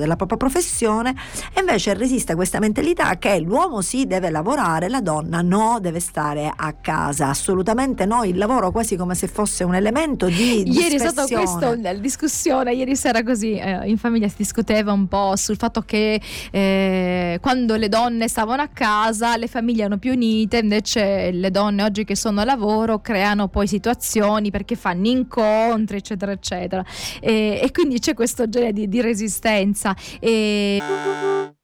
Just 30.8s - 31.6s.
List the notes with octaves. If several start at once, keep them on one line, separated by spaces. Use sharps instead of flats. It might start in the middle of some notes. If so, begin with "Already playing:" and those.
Already playing: D3
G4
G4
G4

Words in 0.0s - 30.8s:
della propria professione e invece resiste questa mentalità mentalità che l'uomo sì deve lavorare, la donna no, deve stare a casa. Assolutamente no, il lavoro quasi come se fosse un elemento di Ieri è stata questa discussione, ieri sera così eh, in famiglia si discuteva un po' sul fatto che eh, quando le donne stavano a casa le famiglie erano più unite, invece le donne oggi che sono a lavoro creano poi situazioni perché fanno incontri, eccetera, eccetera. E, e quindi c'è questo genere di, di resistenza e,